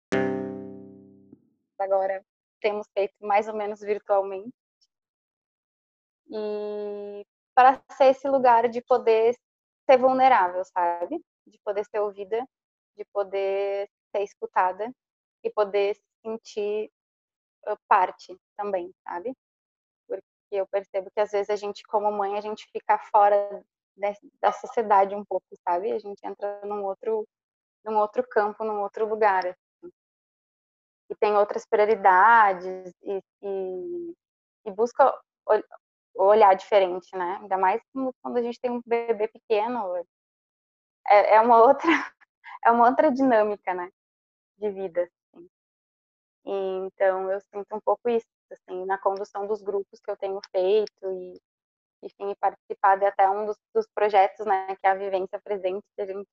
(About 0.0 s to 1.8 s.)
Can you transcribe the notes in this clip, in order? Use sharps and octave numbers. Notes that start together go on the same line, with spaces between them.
G2 C3